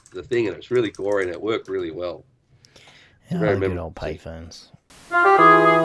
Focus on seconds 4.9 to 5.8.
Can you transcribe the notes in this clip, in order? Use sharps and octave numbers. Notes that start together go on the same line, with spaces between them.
F4
G4
E3 F4 G#4
G#4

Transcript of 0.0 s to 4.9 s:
the thing, and it's really gory, and it worked really well. Oh, very good memorable old payphones.